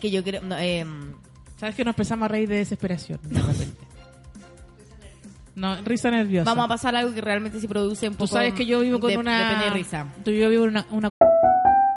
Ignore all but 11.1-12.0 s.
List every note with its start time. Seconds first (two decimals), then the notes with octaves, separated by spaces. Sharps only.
11.21 E5
11.43 F#5
11.65 G5